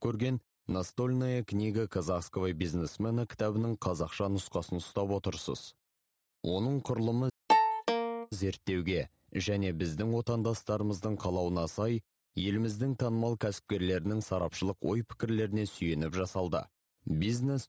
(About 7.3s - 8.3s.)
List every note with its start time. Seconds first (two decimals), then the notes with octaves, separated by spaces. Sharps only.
7.50 A4 A#5
7.88 A#3